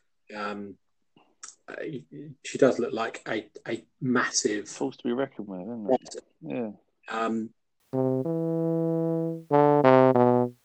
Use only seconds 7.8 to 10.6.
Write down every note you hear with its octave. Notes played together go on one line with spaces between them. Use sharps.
C3
E3
D3
C3
B2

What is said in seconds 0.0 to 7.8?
Um, she does look like a, a massive force to be reckoned with, isn't it? Yeah. Um,